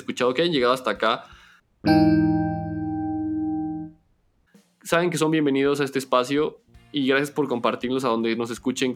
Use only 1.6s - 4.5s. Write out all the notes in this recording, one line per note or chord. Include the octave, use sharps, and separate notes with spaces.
E2 G#2 E3 D#4 G5